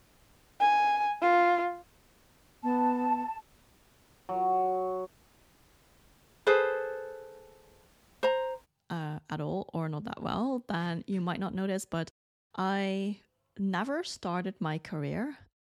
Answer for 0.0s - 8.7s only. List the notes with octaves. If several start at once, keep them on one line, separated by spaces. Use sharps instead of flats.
G#5
F4
B3 A5
F#3
G#4 A4 B4 C5
C5 A#5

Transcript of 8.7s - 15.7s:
uh, at all or not that well, then you might not notice, but I never started my career.